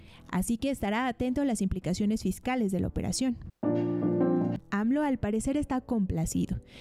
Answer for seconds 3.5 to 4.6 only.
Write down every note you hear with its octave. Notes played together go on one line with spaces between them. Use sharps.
A#2 F3 D4
A#2 F3 D4
C4
A#2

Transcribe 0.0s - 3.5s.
así que estará atento a las implicaciones fiscales de la operación.